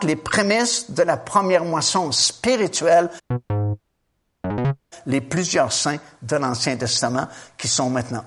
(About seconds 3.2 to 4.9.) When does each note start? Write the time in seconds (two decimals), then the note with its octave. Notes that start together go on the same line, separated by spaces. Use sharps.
3.30 B2
3.50 G#2
4.44 F#2
4.50 G#2
4.58 B2
4.65 C#3